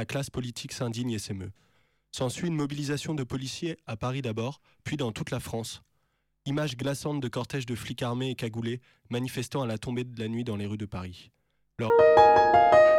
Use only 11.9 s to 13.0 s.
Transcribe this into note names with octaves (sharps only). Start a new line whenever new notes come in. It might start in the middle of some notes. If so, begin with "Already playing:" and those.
Already playing: A#4
D#5
G#5
G#5
F5
D#5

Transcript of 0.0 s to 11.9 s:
classe politique s'indigne et s'émeut. S'ensuit une mobilisation de policiers à Paris d'abord, puis dans toute la France. Images glaçantes de cortèges de flics armés et cagoulés manifestant à la tombée de la nuit dans les rues de Paris. Leur